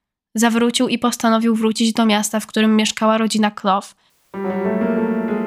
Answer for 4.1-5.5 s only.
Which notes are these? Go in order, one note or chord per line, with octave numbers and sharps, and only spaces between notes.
G3
F#3
G3
A3
A#3
A3
G#3